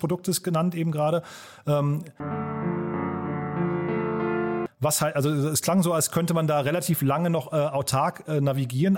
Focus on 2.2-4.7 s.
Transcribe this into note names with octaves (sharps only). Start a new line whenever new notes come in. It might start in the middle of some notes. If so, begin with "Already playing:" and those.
Already playing: F#2 D3
A3
F3
F#2
D3
F3
A3
F4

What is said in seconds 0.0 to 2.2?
Produktes genannt eben gerade. Ähm,